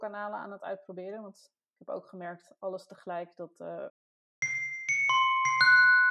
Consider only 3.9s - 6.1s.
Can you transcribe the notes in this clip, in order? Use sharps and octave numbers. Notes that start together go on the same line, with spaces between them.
C7
C#7
C6
C7
F#6